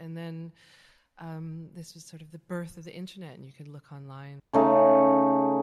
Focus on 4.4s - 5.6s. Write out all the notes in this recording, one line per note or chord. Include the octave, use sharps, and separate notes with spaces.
C#3 A3 D#4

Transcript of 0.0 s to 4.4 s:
And then um, this was sort of the birth of the internet, and you could look online